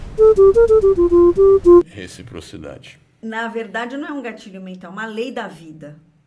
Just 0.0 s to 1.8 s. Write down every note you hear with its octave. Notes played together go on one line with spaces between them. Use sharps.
A4
G4
A#4
A4
G4
F4
F4
G4
F4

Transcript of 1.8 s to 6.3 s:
Reciprocidade. Na verdade, não é um gatilho mental, é uma lei da vida.